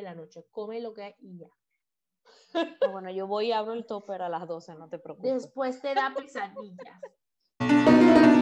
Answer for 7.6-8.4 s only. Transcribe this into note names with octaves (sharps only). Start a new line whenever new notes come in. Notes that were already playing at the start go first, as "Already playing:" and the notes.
Already playing: B1
D4
B2 D#4
F4
E4
D#4
B2 D4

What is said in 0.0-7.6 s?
la noche. Come lo que hay y ya. Ah, bueno, yo voy y abro el topper a las 12, no te preocupes. Después te da pesadillas.